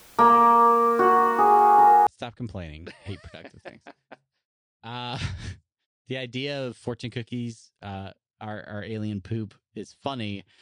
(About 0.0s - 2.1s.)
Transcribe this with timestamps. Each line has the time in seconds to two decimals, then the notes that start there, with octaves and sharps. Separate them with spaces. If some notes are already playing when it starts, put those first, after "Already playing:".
0.19 A#3
0.99 F#4
1.39 G#4
1.78 A#4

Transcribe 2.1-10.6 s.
Stop complaining. Hate productive things. Uh, the idea of fortune cookies, uh, are are alien poop is funny,